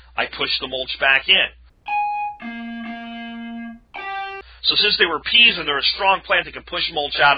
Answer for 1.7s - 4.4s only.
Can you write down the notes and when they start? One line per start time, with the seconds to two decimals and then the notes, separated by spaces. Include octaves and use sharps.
1.88 G#5
2.42 A#3
2.86 A#3
3.96 G4 G5